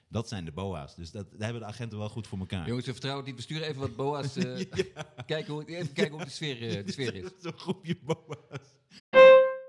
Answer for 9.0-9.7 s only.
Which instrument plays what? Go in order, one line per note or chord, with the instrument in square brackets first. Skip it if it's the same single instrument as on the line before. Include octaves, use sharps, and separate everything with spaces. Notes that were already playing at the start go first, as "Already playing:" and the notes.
[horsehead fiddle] C5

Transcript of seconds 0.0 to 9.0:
Dat zijn de boa's. Dus dat, daar hebben de agenten wel goed voor elkaar. Jongens, we vertrouwen. We sturen even wat boa's. eh, kijken, hoe, even kijken hoe de sfeer, eh, de sfeer is. Zo'n groepje boa's.